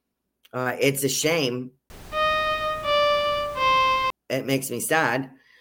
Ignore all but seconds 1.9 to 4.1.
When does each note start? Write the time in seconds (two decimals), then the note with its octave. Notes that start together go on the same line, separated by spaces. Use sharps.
2.15 D#5
2.86 D5
3.58 C5